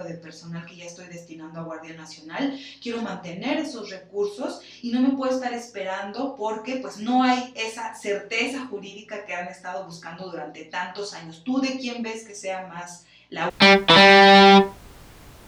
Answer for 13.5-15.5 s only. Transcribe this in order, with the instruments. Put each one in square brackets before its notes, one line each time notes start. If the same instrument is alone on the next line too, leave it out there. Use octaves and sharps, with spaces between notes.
[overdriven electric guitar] G3
E3
G3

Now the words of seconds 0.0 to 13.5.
de personal que ya estoy destinando a Guardia Nacional, quiero mantener esos recursos y no me puedo estar esperando porque pues no hay esa certeza jurídica que han estado buscando durante tantos años. ¿Tú de quién ves que sea más la